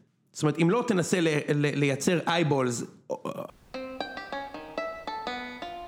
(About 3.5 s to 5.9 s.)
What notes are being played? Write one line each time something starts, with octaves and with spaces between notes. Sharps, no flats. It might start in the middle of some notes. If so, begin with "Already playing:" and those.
C4
G5
G4
C#4
D#3
E5
A4
B3
F4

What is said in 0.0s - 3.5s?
זאת אומרת, אם לא תנסה לייצר eyeballs, אה,